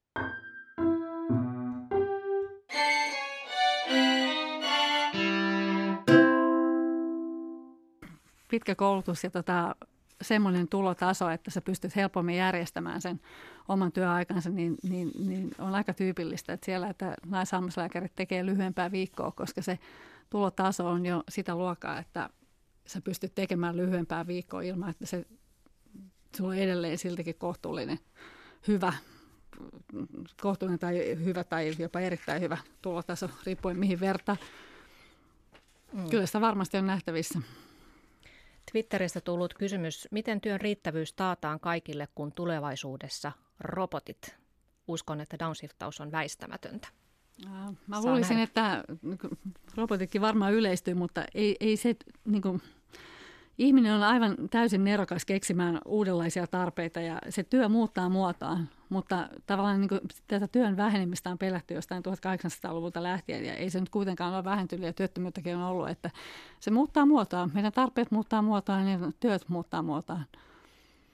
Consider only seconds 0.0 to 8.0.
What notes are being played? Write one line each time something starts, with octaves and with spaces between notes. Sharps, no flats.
G6
E4
B2
G4
D4 G6 C7 C#7
C#5 G#5
D5 F#5
C4 E4 G5 F#6 B6
D#4 D#5
D4 F5 C#6 F#6
G3 E4
C4 E4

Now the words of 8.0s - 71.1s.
pitkä koulutus ja tota, semmoinen tulotaso, että sä pystyt helpommin järjestämään sen oman työaikansa, niin, niin, niin on aika tyypillistä, että siellä että naishammaslääkärit tekee lyhyempää viikkoa, koska se tulotaso on jo sitä luokkaa, että sä pystyt tekemään lyhyempää viikkoa ilman, että se sulla on edelleen siltikin kohtuullinen hyvä, kohtuullinen tai hyvä tai jopa erittäin hyvä tulotaso, riippuen mihin verta. Mm. Kyllä sitä varmasti on nähtävissä. Twitteristä tullut kysymys, miten työn riittävyys taataan kaikille, kun tulevaisuudessa robotit? Uskon, että downshiftaus on väistämätöntä. Mä luulisin, että robotitkin varmaan yleistyy, mutta ei, ei se, niin kuin, ihminen on aivan täysin nerokas keksimään uudenlaisia tarpeita ja se työ muuttaa muotoaan, mutta tavallaan niin kuin, tätä työn vähenemistä on pelätty jostain 1800-luvulta lähtien ja ei se nyt kuitenkaan ole vähentynyt ja työttömyyttäkin on ollut, että se muuttaa muotoaan. Meidän tarpeet muuttaa muotoaan ja työt muuttaa muotoaan.